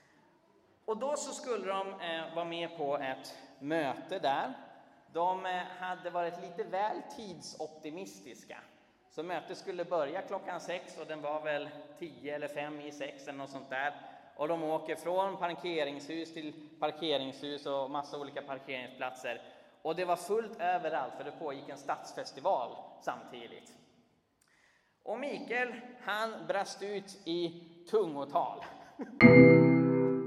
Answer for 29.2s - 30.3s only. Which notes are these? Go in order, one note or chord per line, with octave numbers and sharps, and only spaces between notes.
C3 E3 C7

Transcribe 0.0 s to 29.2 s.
Och då så skulle de eh, vara med på ett möte där. De eh, hade varit lite väl tidsoptimistiska. Så mötet skulle börja klockan sex och den var väl tio eller fem i sex eller något sånt där. Och de åker från parkeringshus till parkeringshus och massa olika parkeringsplatser. Och det var fullt överallt, för det pågick en stadsfestival samtidigt. Och Mikael, han brast ut i tungotal